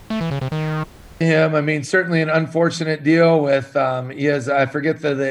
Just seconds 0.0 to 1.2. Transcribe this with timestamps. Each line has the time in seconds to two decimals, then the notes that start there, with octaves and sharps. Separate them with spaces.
0.10 A3
0.21 E3
0.31 C#3
0.41 C3
0.52 D#3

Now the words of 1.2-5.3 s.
him. I mean, certainly an unfortunate deal with um, he has. I forget the, the